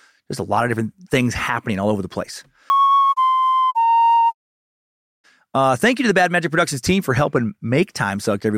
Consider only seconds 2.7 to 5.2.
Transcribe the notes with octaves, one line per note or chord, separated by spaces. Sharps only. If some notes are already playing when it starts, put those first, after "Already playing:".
Already playing: C#6
C6
A#5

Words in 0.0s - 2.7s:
There's a lot of different things happening all over the place.